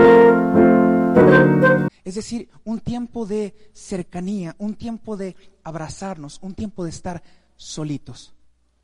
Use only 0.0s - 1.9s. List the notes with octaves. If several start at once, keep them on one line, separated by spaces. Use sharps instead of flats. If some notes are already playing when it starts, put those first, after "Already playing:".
Already playing: F3 A3 C4 F4 A#4
F3 A3 C4 F4
D3 F#3 A#3 D#4 F#4 B4
C#5
C5
C5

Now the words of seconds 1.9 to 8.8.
Es decir, un tiempo de cercanía, un tiempo de abrazarnos, un tiempo de estar solitos.